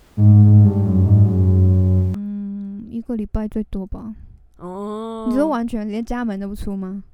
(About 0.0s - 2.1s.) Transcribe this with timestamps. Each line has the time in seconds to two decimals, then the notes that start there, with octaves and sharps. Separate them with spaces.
0.17 G#2
0.45 G#2
0.64 G2
0.85 F#2
1.05 G#2
1.25 F#2